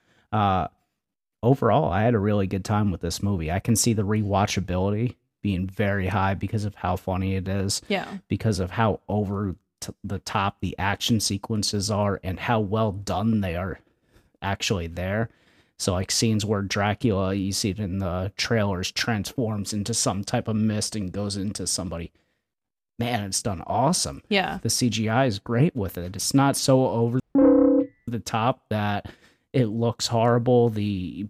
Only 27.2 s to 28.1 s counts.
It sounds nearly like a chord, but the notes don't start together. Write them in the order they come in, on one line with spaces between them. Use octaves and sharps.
C#4 C5 D#4 B4